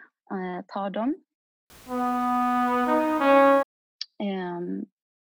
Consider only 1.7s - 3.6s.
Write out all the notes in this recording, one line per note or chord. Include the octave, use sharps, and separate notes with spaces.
B3
D#4
C#4